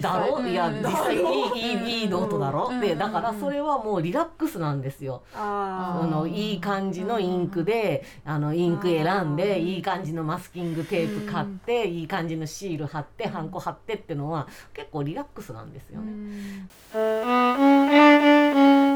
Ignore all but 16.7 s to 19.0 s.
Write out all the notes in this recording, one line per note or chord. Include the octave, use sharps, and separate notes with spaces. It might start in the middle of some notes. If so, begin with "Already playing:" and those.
A3
B3
C#4
D4
D4
C#4